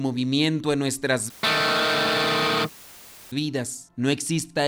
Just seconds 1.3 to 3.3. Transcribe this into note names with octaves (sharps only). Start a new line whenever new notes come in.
D#3 A3